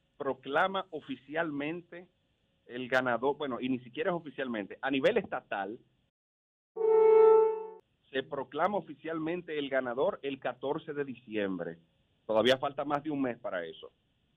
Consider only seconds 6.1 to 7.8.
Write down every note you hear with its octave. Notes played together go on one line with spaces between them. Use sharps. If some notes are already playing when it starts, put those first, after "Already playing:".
F#3 F#4 G#4 A4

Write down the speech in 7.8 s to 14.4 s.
se proclama oficialmente el ganador el 14 de diciembre. Todavía falta más de un mes para eso.